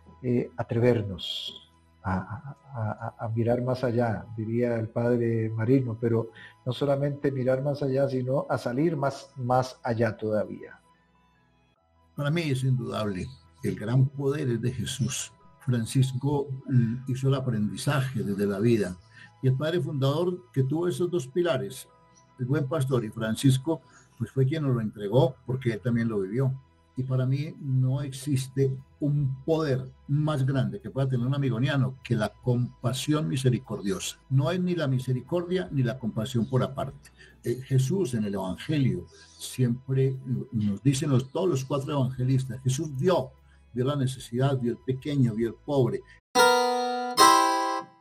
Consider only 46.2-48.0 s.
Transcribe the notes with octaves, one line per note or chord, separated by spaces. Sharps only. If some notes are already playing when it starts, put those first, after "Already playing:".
B3 A#4
E4 G4 C5 D#5 C6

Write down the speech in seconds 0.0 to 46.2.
eh, atrevernos, a, mirar más allá, diría el padre Marino, pero no solamente mirar más allá, sino a salir más, más allá todavía. Para mí es indudable, el gran poder es de Jesús. Francisco hizo el aprendizaje desde la vida y el padre fundador que tuvo esos dos pilares, el buen pastor y Francisco, pues fue quien nos lo entregó porque él también lo vivió. Y para mí no existe un poder más grande que pueda tener un amigoniano que la compasión misericordiosa. No hay ni la misericordia ni la compasión por aparte. Eh, Jesús en el Evangelio siempre nos dicen los, todos los cuatro evangelistas, Jesús vio, vio la necesidad, vio el pequeño, vio el pobre,